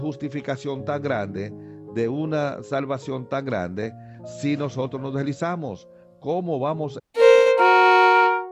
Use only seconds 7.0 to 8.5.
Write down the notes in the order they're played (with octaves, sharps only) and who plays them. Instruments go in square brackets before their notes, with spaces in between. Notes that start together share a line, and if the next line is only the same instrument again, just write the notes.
[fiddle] A#4 C5
[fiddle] F#4 [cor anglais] A#4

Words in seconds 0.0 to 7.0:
justificación tan grande, de una salvación tan grande, si nosotros nos deslizamos? ¿Cómo vamos